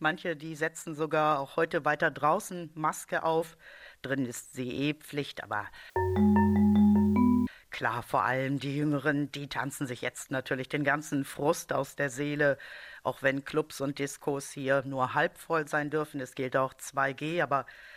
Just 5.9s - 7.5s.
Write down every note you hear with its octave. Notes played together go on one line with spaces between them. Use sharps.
F#2
G#3
F#2
G#3
G#3
F#2
B3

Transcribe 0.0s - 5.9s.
Manche, die setzen sogar auch heute weiter draußen Maske auf. Drin ist sie eh Pflicht, aber